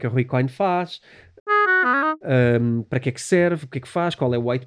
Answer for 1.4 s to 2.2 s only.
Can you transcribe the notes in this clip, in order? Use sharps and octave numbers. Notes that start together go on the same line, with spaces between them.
G#4
F#4
B3
C#4
D#4